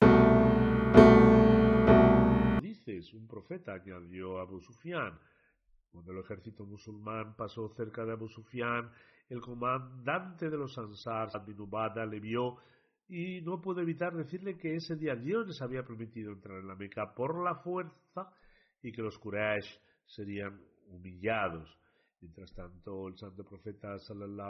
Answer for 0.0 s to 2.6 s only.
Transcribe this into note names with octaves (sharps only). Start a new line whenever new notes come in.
C2 B2 A3
C2 B2 A3
C2 B2 A3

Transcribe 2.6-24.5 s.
dices, un profeta, añadió Abu Sufyan. Cuando el ejército musulmán pasó cerca de Abu Sufyan, el comandante de los Ansar, bin Ubada, le vio y no pudo evitar decirle que ese día Dios les había permitido entrar en la Meca por la fuerza y que los Quraysh serían humillados. Mientras tanto, el santo profeta sallallahu